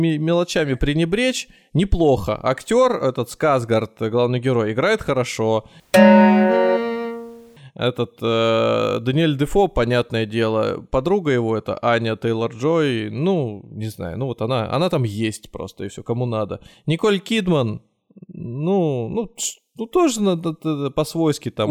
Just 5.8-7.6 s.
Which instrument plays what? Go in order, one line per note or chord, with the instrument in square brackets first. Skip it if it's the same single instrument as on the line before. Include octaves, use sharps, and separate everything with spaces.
[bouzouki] F#3 [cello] G#3
[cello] A#3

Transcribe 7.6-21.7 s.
Этот э, Даниэль Дефо, понятное дело, подруга его, это Аня Тейлор Джой, ну, не знаю, ну вот она, она там есть просто, и все, кому надо. Николь Кидман, ну, ну, ну, тоже надо, по-свойски там.